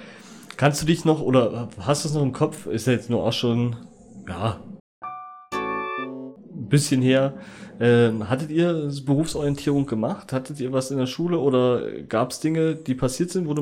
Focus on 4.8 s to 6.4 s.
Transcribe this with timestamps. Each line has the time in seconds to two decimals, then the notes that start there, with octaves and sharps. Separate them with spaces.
5.02 F#5 D6
5.52 A1 F#4 A4 C#5 D5 A5 D6
5.97 C3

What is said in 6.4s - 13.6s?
ein bisschen her. Ähm, hattet ihr Berufsorientierung gemacht? Hattet ihr was in der Schule oder gab es Dinge, die passiert sind, wo du